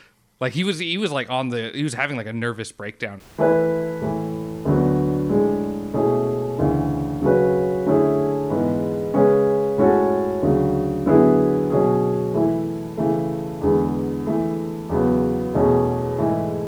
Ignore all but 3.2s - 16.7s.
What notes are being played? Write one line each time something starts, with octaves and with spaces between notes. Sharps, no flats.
E3 A3 E4 B4
A2 E3 A3
D2 D3 F#3 B3
A2 G#3 D4
B2 A3 C#4 E4 G#4
D2 C#3 E3
C#3 F#3 C#4 F#4 B4
D3 A3 C#4 E4 G#4
G#2 E3 B3
C#3 G#3 C#4 G#4 B4
A2 G#3 C#4 F#4 A4
D2 C#3 F#3
D3 F#3 B3 E4 G#4
B2 F#3 C#4 G#4
E3 A3 E4
C#3 E3 A3
E2 D3 G#3 B3
E3 A3 E4
E2 C#3 F#3 B3
E2 B2 A3 C#4 G#4
G#2 E3 A3 E4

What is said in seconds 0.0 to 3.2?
Like he was, he was like on the, he was having like a nervous breakdown